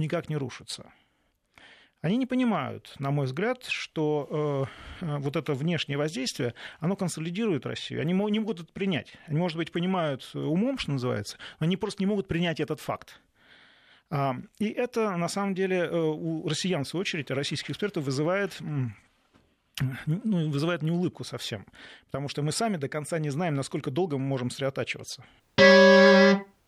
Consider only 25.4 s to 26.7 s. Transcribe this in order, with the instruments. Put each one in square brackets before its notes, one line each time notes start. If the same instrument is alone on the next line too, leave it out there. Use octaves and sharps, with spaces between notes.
[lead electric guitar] G3 [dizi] C#5